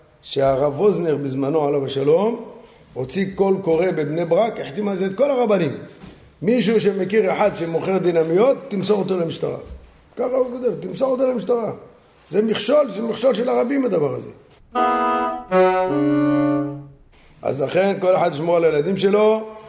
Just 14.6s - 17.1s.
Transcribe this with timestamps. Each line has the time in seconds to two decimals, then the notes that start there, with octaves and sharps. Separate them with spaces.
14.75 A#3 B3 E4 G#4
15.52 F#3
15.89 C#3 D4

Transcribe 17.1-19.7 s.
אז לכן כל אחד ישמור על הילדים שלו